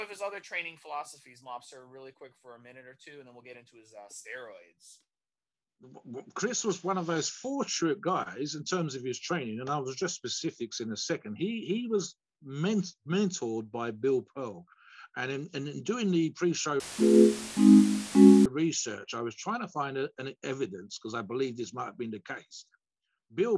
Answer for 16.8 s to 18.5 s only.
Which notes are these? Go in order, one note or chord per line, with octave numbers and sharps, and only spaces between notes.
A3 C4 F4 G#4 B4
G#3 C4 D#4
G#3 C#4 F#4